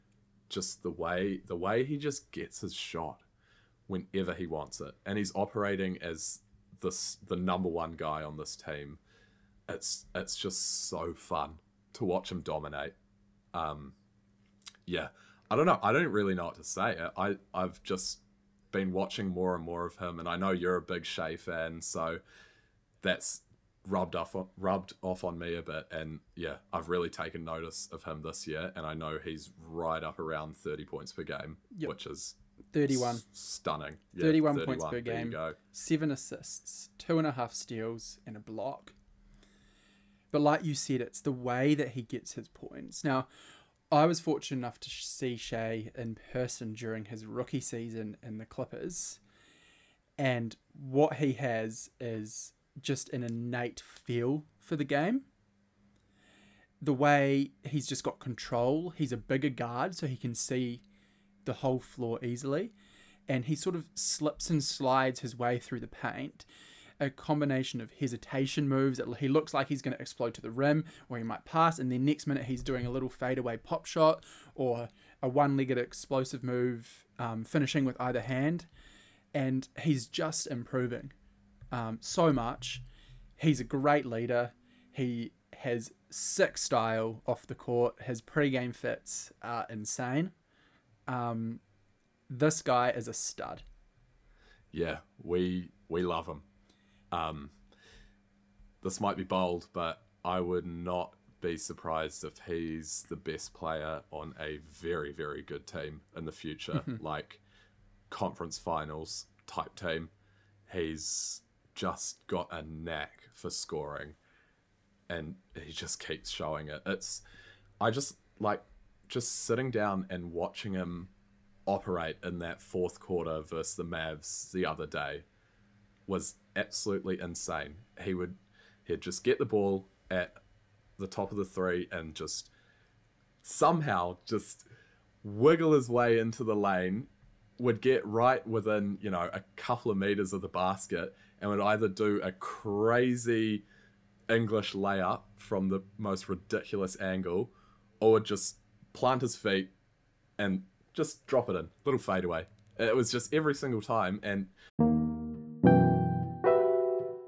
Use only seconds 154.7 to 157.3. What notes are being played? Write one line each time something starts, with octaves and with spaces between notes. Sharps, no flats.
D#2 A#3
F#2 B2 E3 G5
F#4 G4 B4 E5